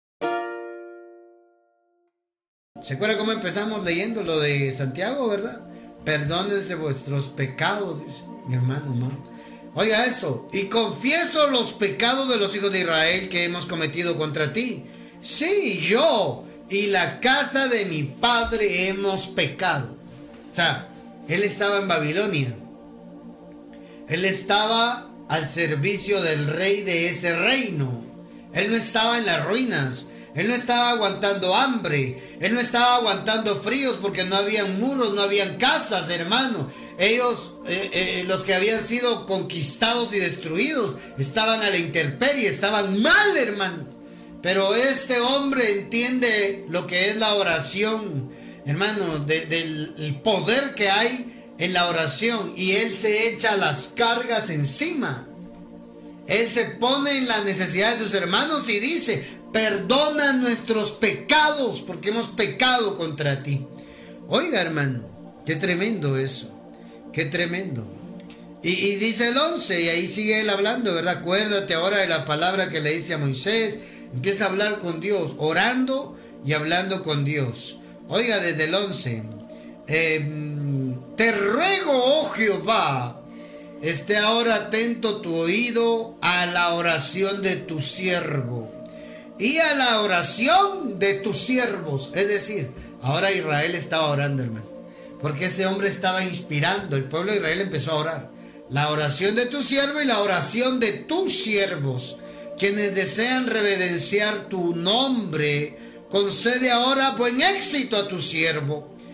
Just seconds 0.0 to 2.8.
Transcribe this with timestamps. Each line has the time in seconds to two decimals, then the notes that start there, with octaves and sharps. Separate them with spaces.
0.21 F4 A#4 D5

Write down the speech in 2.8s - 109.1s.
¿Se acuerda cómo empezamos leyendo lo de Santiago, verdad? Perdónense vuestros pecados, dice mi hermano, ¿no? Oiga esto, y confieso los pecados de los hijos de Israel que hemos cometido contra ti. Sí, yo y la casa de mi padre hemos pecado. O sea, él estaba en Babilonia. Él estaba al servicio del rey de ese reino. Él no estaba en las ruinas. Él no estaba aguantando hambre. Él no estaba aguantando fríos porque no habían muros, no habían casas, hermano. Ellos, eh, eh, los que habían sido conquistados y destruidos, estaban a la intemperie, estaban mal, hermano. Pero este hombre entiende lo que es la oración, hermano, del poder que hay en la oración. Y él se echa las cargas encima. Él se pone en la necesidad de sus hermanos y dice, perdona nuestros pecados porque hemos pecado contra ti. Oiga, hermano, qué tremendo eso, qué tremendo. Y, dice el 11, y ahí sigue él hablando, ¿verdad? Acuérdate ahora de la palabra que le dice a Moisés. Empieza a hablar con Dios, orando y hablando con Dios. Oiga, desde el 11, em, te ruego, oh Jehová, esté ahora atento tu oído a la oración de tu siervo y a la oración de tus siervos. Es decir, ahora Israel estaba orando, hermano. Porque ese hombre estaba inspirando. El pueblo de Israel empezó a orar. La oración de tu siervo y la oración de tus siervos. Quienes desean reverenciar tu nombre, concede ahora buen éxito a tu siervo.